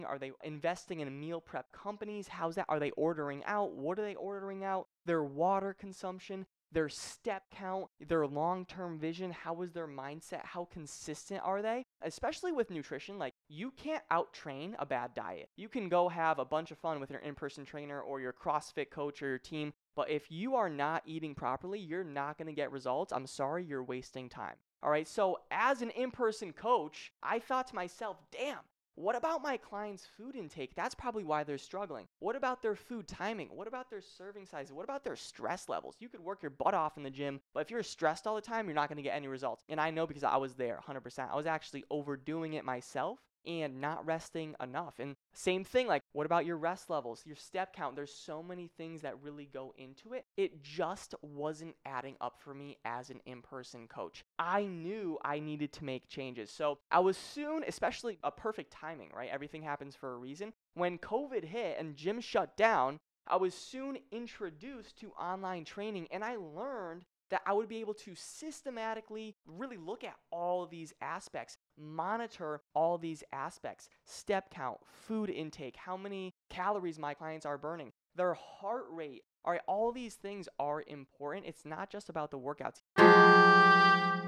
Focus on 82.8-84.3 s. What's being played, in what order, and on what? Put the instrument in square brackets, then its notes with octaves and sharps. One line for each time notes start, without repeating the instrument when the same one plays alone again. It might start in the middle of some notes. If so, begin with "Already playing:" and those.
[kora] F3 F#3 G#3 [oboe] G4